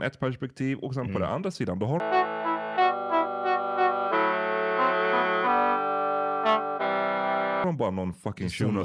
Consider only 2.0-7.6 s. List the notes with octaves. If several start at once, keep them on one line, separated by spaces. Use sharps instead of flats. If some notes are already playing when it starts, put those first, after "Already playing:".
Already playing: A2 E3 A3
F#4
E4
B2 G3 F#4
E4
F#4
F#4
A2 F#3 A3 E4
C4
B3
D3 G3 B3
A3
C3 E3 G3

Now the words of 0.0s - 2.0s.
ett perspektiv och sen på den andra sidan då har